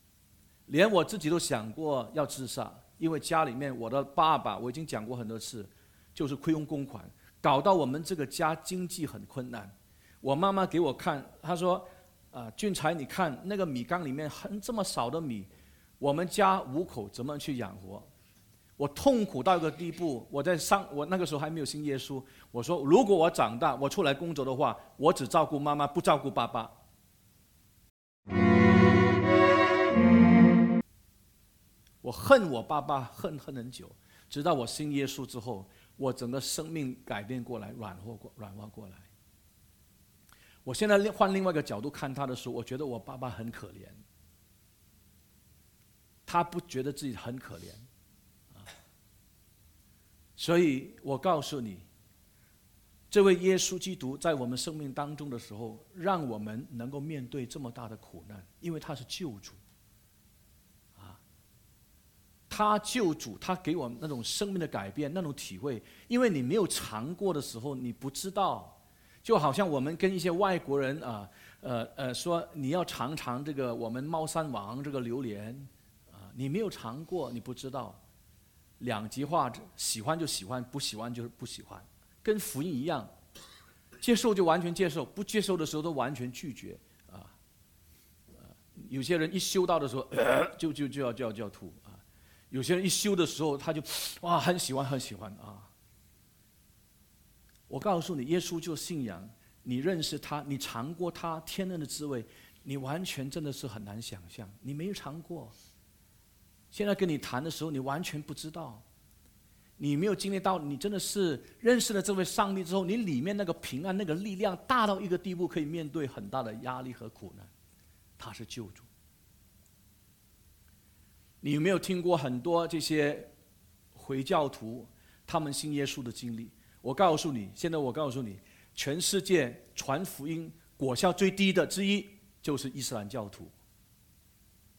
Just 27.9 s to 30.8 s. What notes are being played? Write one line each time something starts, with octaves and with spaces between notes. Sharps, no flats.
F#2 A2 F4 F#4 B4
E4 F#4 C#5
F#2 F3 A3 A#3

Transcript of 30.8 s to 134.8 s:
我恨我爸爸，恨恨很久，直到我信耶稣之后，我整个生命改变过来，软和过软化过来。我现在换另外一个角度看他的时候，我觉得我爸爸很可怜，他不觉得自己很可怜。所以我告诉你，这位耶稣基督在我们生命当中的时候，让我们能够面对这么大的苦难，因为他是救主。他救主，他给我们那种生命的改变，那种体会，因为你没有尝过的时候，你不知道。就好像我们跟一些外国人啊，呃呃，说你要尝尝这个我们猫山王这个榴莲，啊，你没有尝过，你不知道。两极化，喜欢就喜欢，不喜欢就是不喜欢，跟福音一样，接受就完全接受，不接受的时候都完全拒绝啊。有些人一修道的时候，就就就要就要就要吐。有些人一修的时候，他就哇很喜欢很喜欢啊。我告诉你，耶稣就信仰，你认识他，你尝过他天恩的滋味，你完全真的是很难想象，你没尝过。现在跟你谈的时候，你完全不知道，你没有经历到，你真的是认识了这位上帝之后，你里面那个平安、那个力量大到一个地步，可以面对很大的压力和苦难。他是救主。你有没有听过很多这些回教徒他们信耶稣的经历？我告诉你，现在我告诉你，全世界传福音果效最低的之一就是伊斯兰教徒。